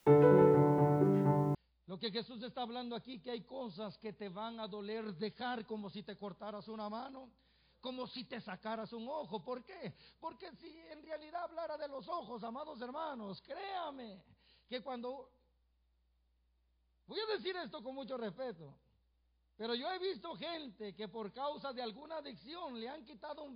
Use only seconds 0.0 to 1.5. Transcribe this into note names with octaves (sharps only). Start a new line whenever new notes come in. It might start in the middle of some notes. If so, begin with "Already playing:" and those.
D3 A4
B4
F#3
A4
D3
D3
G3
D3